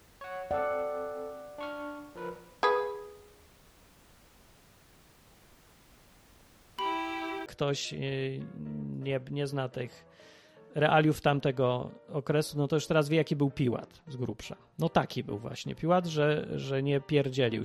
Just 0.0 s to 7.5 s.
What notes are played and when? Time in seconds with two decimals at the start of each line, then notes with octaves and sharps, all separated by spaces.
0.21 C#5 F#5
0.51 C4 A4 D5 F#5
1.58 D4 C#6 F6
2.15 F3 A#4 B4
2.63 G#4 B4
6.79 E4 G4 B5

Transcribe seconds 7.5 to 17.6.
ktoś e, nie, nie zna tych realiów tamtego okresu, no to już teraz wie, jaki był Piłat z grubsza. No taki był właśnie Piłat, że, że nie pierdzielił